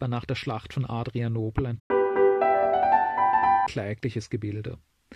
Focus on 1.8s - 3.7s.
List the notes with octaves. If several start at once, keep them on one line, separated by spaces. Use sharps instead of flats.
G4 B4
G4 B4
E5 G5
D5
E5
F#5
G5
F#5 A5
G5 B5
A5
G5 B5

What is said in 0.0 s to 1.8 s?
war nach der Schlacht von Adrianopel ein